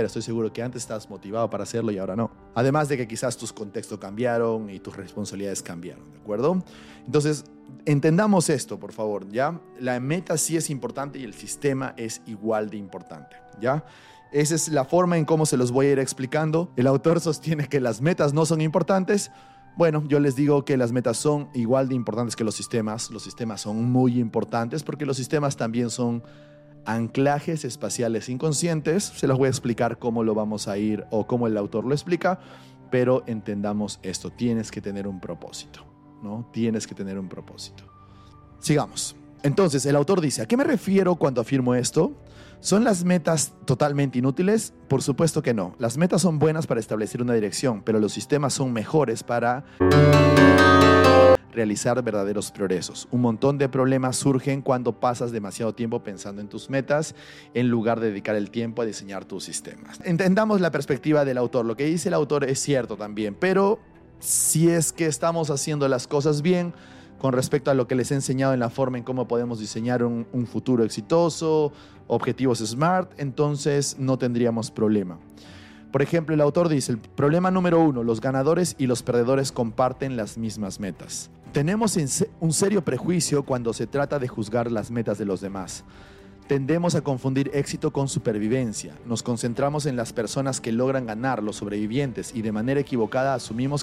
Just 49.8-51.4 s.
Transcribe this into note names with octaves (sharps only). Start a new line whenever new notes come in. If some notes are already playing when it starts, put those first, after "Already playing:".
Already playing: F#2 A3
D3
A3
F#2
D#4
A3
C4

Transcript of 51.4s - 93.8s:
realizar verdaderos progresos. Un montón de problemas surgen cuando pasas demasiado tiempo pensando en tus metas en lugar de dedicar el tiempo a diseñar tus sistemas. Entendamos la perspectiva del autor. Lo que dice el autor es cierto también, pero si es que estamos haciendo las cosas bien, con respecto a lo que les he enseñado en la forma en cómo podemos diseñar un, futuro exitoso, objetivos SMART, entonces no tendríamos problema. Por ejemplo, el autor dice, el problema número uno, los ganadores y los perdedores comparten las mismas metas. Tenemos un serio prejuicio cuando se trata de juzgar las metas de los demás. Tendemos a confundir éxito con supervivencia. Nos concentramos en las personas que logran ganar, los sobrevivientes, y de manera equivocada asumimos